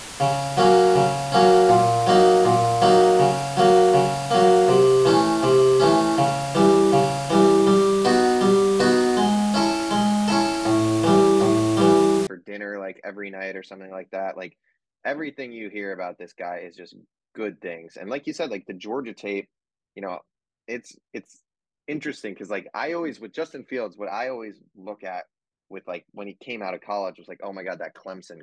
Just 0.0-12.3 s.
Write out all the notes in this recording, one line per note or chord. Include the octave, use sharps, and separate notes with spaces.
C#3
F#3 A#3 C#4
C#3
F#3 A#3 C#4
A#2
F#3 A#3 D#4
A#2
F#3 A#3 D#4
C#3
F#3 A#3
C#3
F#3 A#3
C3
E3 A3 C#4
C3
E3 A3 C#4
C#3
E3 G3
C#3
E3 G3
G3
B3 D#4 F#4
G3
B3 D#4 F#4
G#3
C#4 E4 A4
G#3
C#4 E4 A4
A2
E3 G3
A2
E3 G3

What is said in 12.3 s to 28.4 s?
for dinner like every night or something like that. Like everything you hear about this guy is just good things. And like you said, like the Georgia tape, you know, it's it's interesting because like I always with Justin Fields, what I always look at with like when he came out of college was like, oh my god, that Clemson